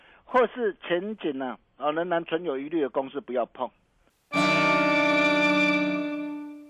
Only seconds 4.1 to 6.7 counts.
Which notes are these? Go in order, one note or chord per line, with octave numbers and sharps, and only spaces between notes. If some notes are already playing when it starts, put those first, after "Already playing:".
F#2 D#3 D4 E5 D6